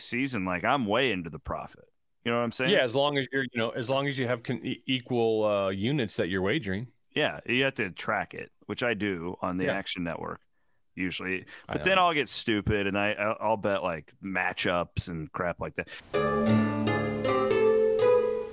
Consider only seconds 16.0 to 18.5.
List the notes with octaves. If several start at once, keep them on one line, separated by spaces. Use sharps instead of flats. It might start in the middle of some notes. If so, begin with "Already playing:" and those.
D2 G#4 D5
A2 D4
D2 F4 G#4
C4 G4
A4
G#4 B4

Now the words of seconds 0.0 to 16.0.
season, like I'm way into the profit. You know what I'm saying? Yeah, as long as you're, you know, as long as you have con- equal uh, units that you're wagering. Yeah, you have to track it, which I do on the yeah. Action Network usually. But then I'll get stupid and I I'll bet like matchups and crap like that.